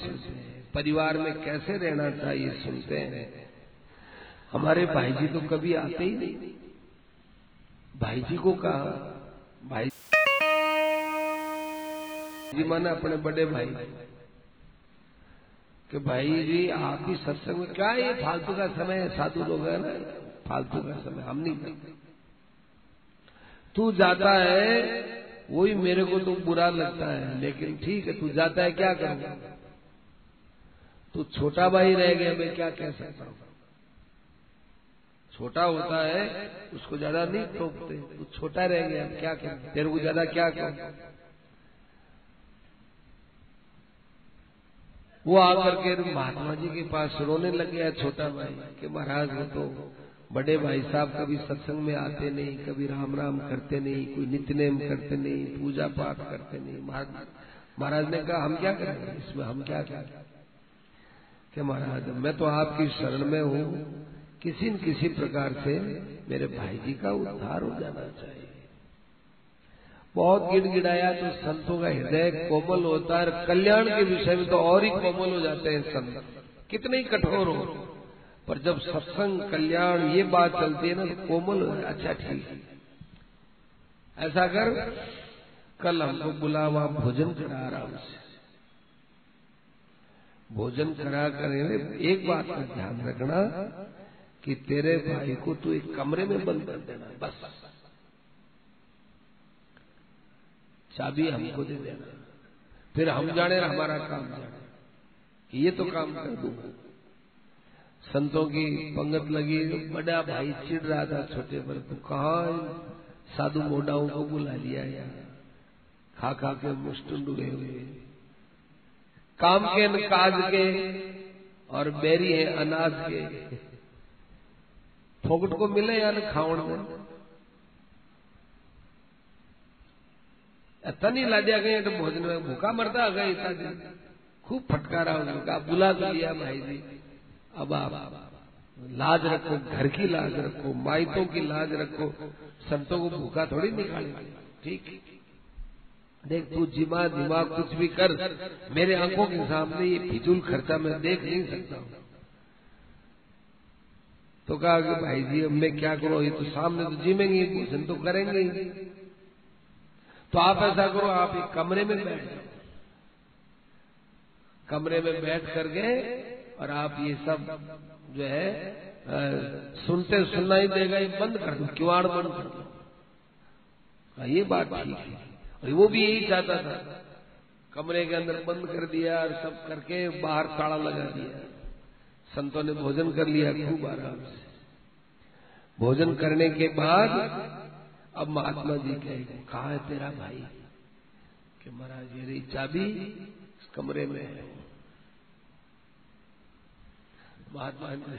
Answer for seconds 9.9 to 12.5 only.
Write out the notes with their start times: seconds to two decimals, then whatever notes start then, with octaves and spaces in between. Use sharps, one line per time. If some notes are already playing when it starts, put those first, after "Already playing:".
10.13 D#5
10.26 C#5
10.40 D#4 D#5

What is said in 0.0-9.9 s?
सुनते हैं। परिवार में कैसे रहना चाहिए सुनते हैं। हमारे भाई जी तो कभी आते ही नहीं। भाई जी को कहा भाई